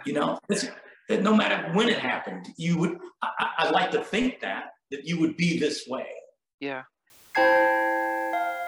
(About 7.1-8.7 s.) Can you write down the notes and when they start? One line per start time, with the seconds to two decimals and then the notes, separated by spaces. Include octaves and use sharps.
7.35 E4 C5 G5 A5 G#6 C7
8.33 F5